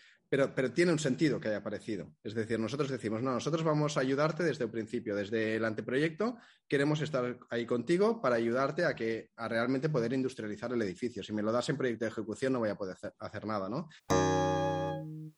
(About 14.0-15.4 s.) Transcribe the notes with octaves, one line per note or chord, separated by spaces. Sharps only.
F#2 D#3 C#5 G#5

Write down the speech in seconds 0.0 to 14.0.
Pero, pero tiene un sentido que haya aparecido. Es decir, nosotros decimos, no, nosotros vamos a ayudarte desde el principio, desde el anteproyecto, queremos estar ahí contigo para ayudarte a que a realmente poder industrializar el edificio. Si me lo das en proyecto de ejecución no voy a poder hacer, nada, ¿no?